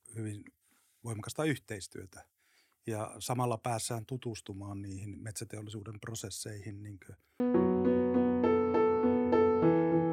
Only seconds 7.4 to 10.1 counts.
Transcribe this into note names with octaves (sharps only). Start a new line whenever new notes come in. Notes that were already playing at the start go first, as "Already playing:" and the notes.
Already playing: B3
F#3
B3
B3
A4
A4
B3
A4
E3
E3